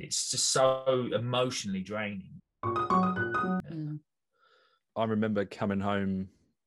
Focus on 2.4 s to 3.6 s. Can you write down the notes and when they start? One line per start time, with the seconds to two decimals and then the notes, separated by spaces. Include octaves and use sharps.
2.63 A#2 C#6
2.76 D#6
2.90 F#3 C#6
3.03 D#6
3.16 A#2 F#6
3.34 D#6
3.43 F#3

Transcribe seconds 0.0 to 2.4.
It's just so emotionally draining.